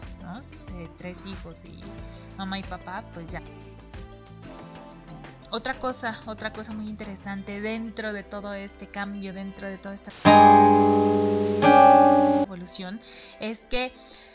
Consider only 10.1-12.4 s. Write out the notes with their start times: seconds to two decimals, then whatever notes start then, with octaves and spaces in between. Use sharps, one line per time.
10.25 G2 G#3 A#5
11.62 C#4 D4 G4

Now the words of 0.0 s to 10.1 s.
¿no? De tres hijos y mamá y papá, pues ya. Otra cosa, otra cosa muy interesante dentro de todo este cambio, dentro de toda esta